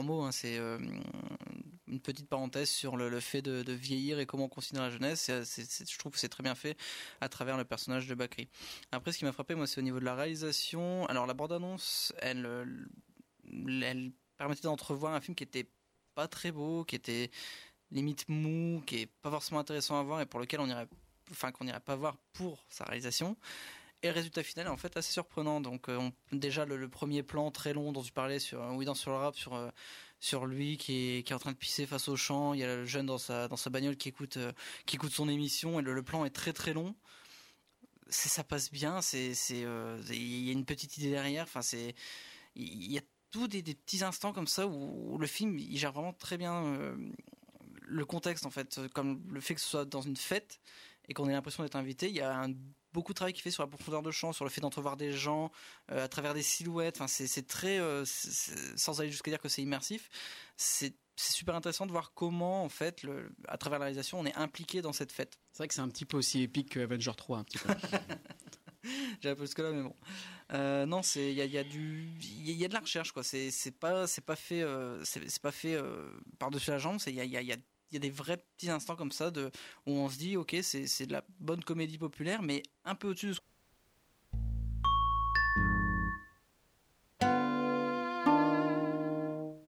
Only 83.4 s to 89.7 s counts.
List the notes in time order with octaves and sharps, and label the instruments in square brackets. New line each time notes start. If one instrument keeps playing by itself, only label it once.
[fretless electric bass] A1
[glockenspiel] C#6
A6
[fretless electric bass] G#1 F2 G#2
[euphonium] D3 [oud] B3 [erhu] F4
[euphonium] D#3 [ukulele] D4